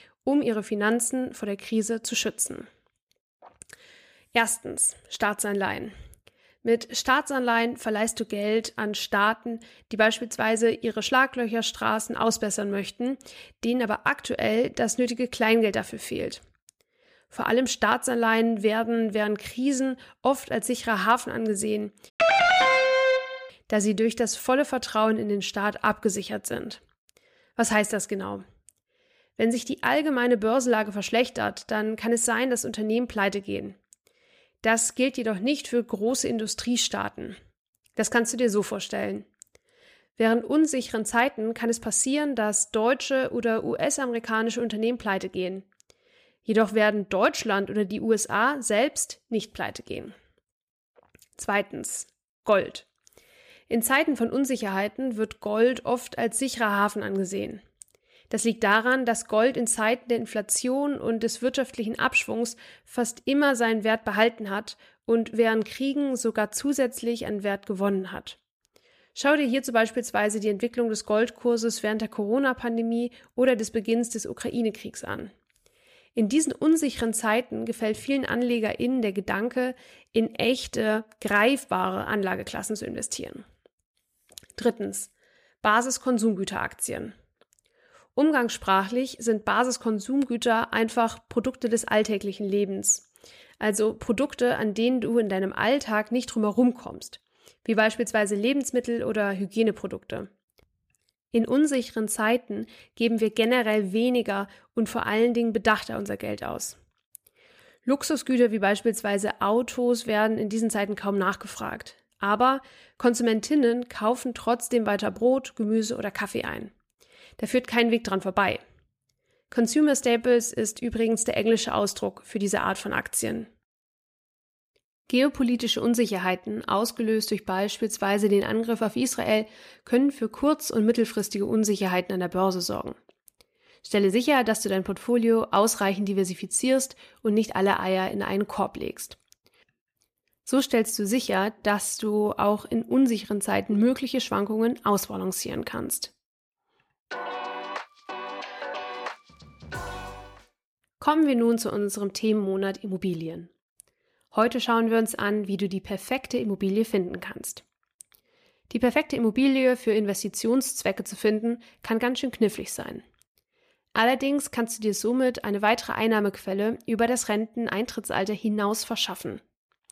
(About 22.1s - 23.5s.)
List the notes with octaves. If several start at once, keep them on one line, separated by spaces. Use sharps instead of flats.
E5
G5
F5
F#5
C5